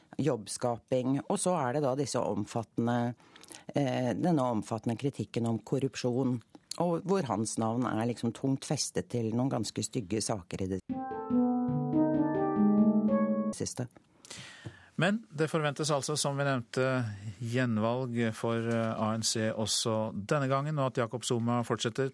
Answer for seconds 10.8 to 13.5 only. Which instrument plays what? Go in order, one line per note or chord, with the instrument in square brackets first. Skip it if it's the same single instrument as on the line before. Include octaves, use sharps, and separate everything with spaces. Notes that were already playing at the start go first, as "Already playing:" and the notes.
[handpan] C4
A4
B3
D3
D#4
D4
G4
G#3
A3
C#5